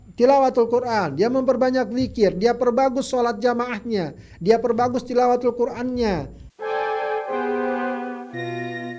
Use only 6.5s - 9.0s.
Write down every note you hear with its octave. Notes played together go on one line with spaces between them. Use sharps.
A4 C5 D5 G5 G#5
B3 G4 G#4 C5 G5
B2 F4 A#6